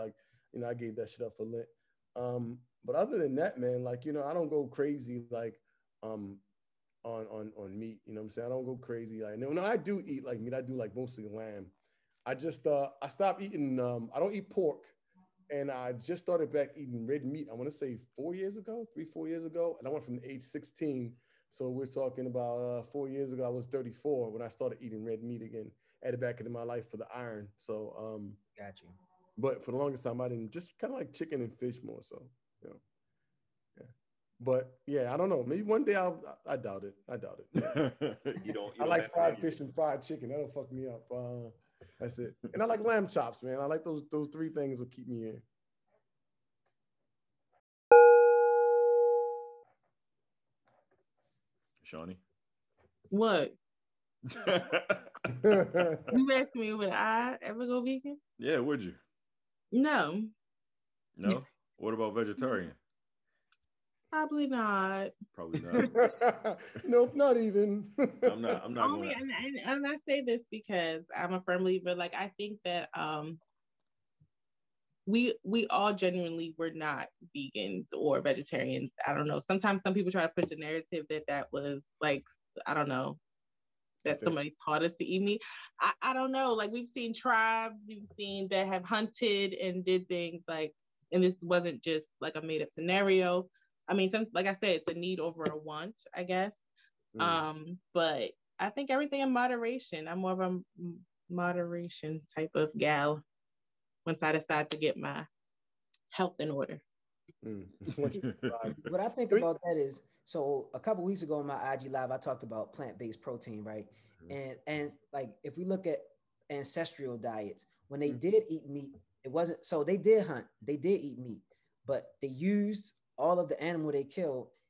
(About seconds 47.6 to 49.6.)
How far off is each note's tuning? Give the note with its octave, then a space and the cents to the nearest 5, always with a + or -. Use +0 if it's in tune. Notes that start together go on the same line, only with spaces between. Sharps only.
A#4 +45 G#5 +10